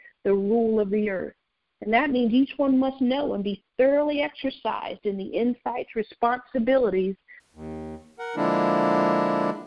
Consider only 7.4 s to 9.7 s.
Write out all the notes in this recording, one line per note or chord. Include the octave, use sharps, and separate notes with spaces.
D#2
A#4 F#5
D3 F3 G#3 A#3 D4 E4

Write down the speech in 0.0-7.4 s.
the rule of the earth. And that means each one must know and be thoroughly exercised in the insights, responsibilities